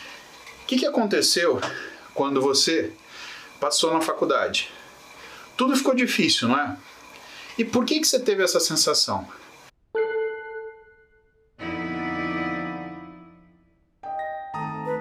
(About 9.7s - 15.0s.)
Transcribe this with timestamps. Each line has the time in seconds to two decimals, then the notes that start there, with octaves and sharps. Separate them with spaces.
9.95 A4 F#6 C7
11.59 F2 D3 B3 D#4 E4 D5
14.03 D#5 G5
14.19 A#6
14.54 D#3 A3 C4 A5 A#5 D#6
14.86 B4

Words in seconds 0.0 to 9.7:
O que, que aconteceu quando você passou na faculdade? Tudo ficou difícil, não é? E por que, que você teve essa sensação?